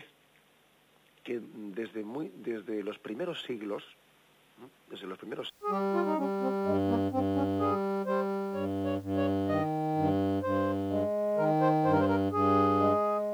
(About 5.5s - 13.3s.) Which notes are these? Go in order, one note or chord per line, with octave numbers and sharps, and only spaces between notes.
G#4
G3 G4
F4
D#4
G3 C#4
C4
G2 G#3
A#3
G2 C4
C#4
G3 G#4
G3 C5
G2 C#5
C#5
G2
C#5
D#3 D#5
G2
G2 C5
G#3
D#3 A#4
C5
G2 C5
A#4
C5
A#4
G2 G#4
G#3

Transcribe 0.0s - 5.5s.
es que desde, muy, desde los primeros siglos, desde los primeros